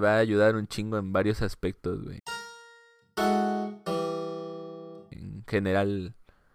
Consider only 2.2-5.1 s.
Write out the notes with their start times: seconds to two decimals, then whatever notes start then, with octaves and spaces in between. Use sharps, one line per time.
2.27 A#4 A#5
3.17 G#3 E4 F#4 A4 F#5
3.86 E3 G3